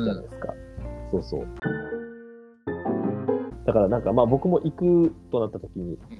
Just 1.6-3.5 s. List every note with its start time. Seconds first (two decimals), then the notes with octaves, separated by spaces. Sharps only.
1.62 D2 D#3 A3 F#6 A6
1.92 A#3
2.67 F2 G#4 A6
2.85 A2 F#3 B3 C#4 E4 G4
3.04 G#2 C3 C4
3.28 B3 C4 G#4 A#4 B4